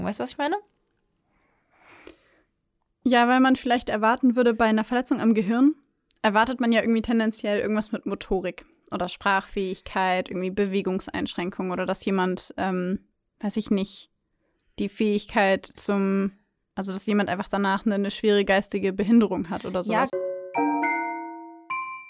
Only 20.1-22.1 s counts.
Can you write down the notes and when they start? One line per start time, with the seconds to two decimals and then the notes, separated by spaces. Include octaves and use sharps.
20.13 F#4 C#5
20.54 D4 A#4 F5 G5 A#5 D7
20.82 E4 F5 A#5 F#6 C7 C#7
21.70 C6 D7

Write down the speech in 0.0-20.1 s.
Weißt du, was ich meine? Ja, weil man vielleicht erwarten würde, bei einer Verletzung am Gehirn erwartet man ja irgendwie tendenziell irgendwas mit Motorik oder Sprachfähigkeit, irgendwie Bewegungseinschränkungen oder dass jemand, ähm, weiß ich nicht, die Fähigkeit zum, also dass jemand einfach danach eine, eine schwere geistige Behinderung hat oder sowas.